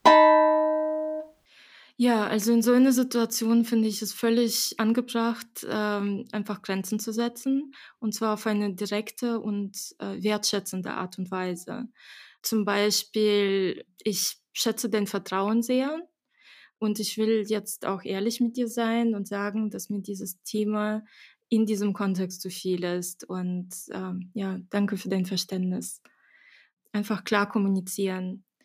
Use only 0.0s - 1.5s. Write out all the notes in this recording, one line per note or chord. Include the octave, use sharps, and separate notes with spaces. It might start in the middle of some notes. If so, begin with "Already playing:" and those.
D#4 A5 B5